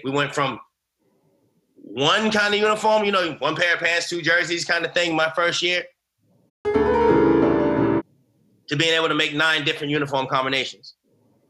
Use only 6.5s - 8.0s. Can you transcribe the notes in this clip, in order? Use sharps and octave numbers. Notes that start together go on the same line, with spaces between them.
G#4
D2 A4
B4
A#4
A4
C#3 E3 G3 G#4
D2 D4
D4
C#3 E3 G3 D4